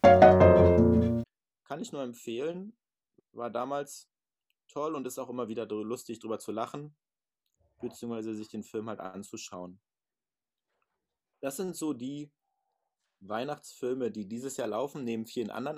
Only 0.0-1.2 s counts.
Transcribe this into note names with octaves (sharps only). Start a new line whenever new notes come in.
F#2 C#5 F5
F#2 D#5 F#5
F2 C5 D#5
F2
A#2
A#2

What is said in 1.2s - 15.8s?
Kann ich nur empfehlen. War damals toll und ist auch immer wieder lustig drüber zu lachen, beziehungsweise sich den Film halt anzuschauen. Das sind so die Weihnachtsfilme, die dieses Jahr laufen, neben vielen anderen.